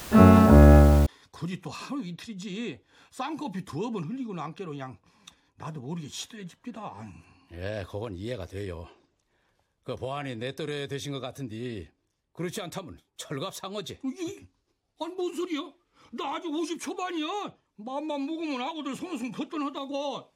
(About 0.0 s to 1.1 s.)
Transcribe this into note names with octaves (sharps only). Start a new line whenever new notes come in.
F#2 A3
D2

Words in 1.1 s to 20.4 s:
굳이 또 하루 이틀이지 쌍커피 두어 번 흘리고 남게로 그냥 나도 모르게 시들해집니다. 예, 그건 이해가 돼요. 그 보안이 내 또래 되신 것 같은데 그렇지 않다면 철갑상어지. 이, 아니 뭔 소리야? 나 아직 50 초반이야. 맘만 먹으면 아고들 손웃음 거뜬하다고.